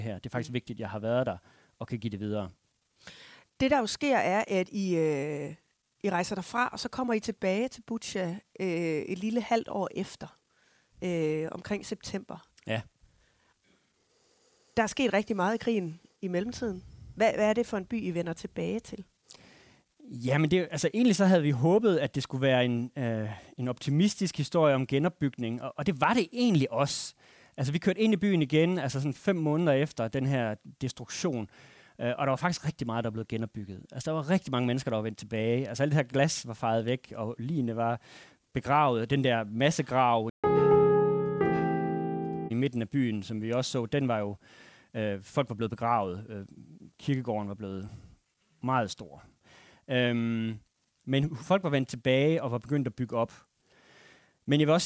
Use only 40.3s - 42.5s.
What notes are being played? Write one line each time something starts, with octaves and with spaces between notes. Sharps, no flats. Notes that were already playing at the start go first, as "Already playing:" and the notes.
C#3 F3 G#3 G#4
A4
G#4
E3 A3 C4 G4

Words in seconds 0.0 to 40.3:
her. Det er faktisk mm. vigtigt, at jeg har været der og kan give det videre. Det, der jo sker, er, at I, øh, I rejser derfra, og så kommer I tilbage til Butcha øh, et lille halvt år efter, øh, omkring september. Ja. Der er sket rigtig meget i krigen i mellemtiden. Hvad, hvad er det for en by, I vender tilbage til? Jamen, det, altså egentlig så havde vi håbet, at det skulle være en, øh, en optimistisk historie om genopbygning, og, og det var det egentlig også. Altså, vi kørte ind i byen igen, altså sådan fem måneder efter den her destruktion, øh, og der var faktisk rigtig meget, der blev genopbygget. Altså, der var rigtig mange mennesker, der var vendt tilbage. Altså, alt det her glas var faret væk, og ligene var begravet. Den der massegrav